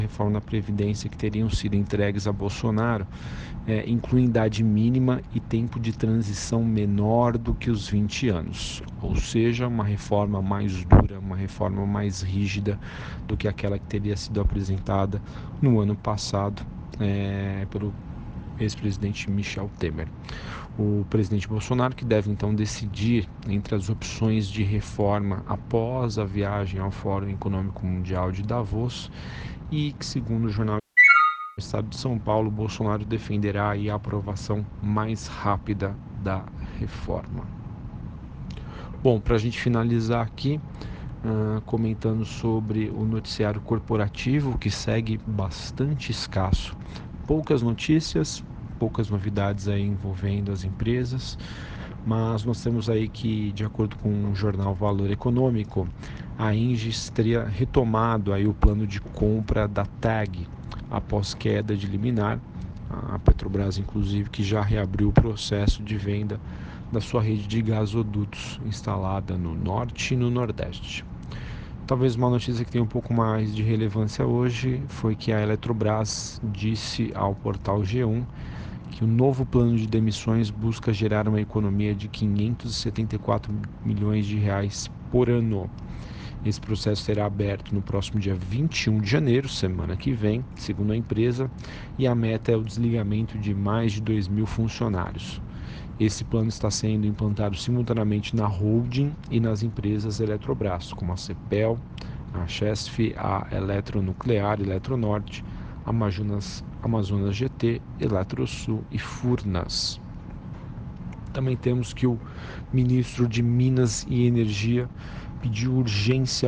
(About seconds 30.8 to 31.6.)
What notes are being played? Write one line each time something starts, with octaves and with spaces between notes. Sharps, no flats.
B6
C#7
F6
D#6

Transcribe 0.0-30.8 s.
reforma da Previdência que teriam sido entregues a Bolsonaro é, incluem idade mínima e tempo de transição menor do que os 20 anos, ou seja, uma reforma mais dura, uma reforma mais rígida do que aquela que teria sido apresentada no ano passado é, pelo ex-presidente Michel Temer. O presidente Bolsonaro que deve então decidir entre as opções de reforma após a viagem ao Fórum Econômico Mundial de Davos e que, segundo o jornal